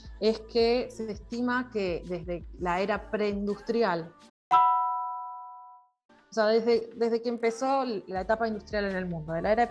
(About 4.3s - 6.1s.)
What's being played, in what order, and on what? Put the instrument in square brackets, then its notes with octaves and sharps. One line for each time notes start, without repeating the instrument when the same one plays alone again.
[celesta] F#5 B5 E6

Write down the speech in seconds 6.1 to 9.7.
o sea, desde, desde que empezó la etapa industrial en el mundo, de la era